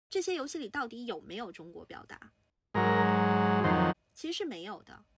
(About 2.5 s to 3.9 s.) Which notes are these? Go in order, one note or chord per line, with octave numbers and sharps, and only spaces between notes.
G#2 F#3 A#4
F2 D#3 F#3 C5